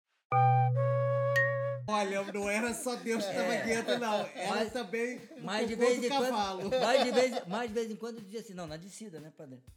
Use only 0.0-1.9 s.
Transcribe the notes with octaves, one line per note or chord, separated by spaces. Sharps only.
B2 G5
C#5
A#6